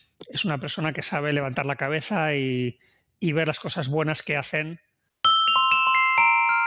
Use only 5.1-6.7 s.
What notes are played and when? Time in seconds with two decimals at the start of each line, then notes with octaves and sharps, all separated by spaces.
5.25 E6 G7
5.48 F7
5.56 C6
5.72 E7
5.87 C6
5.95 C7
6.18 A#5 D7
6.49 F6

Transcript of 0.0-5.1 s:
es una persona que sabe levantar la cabeza y, ver las cosas buenas que hacen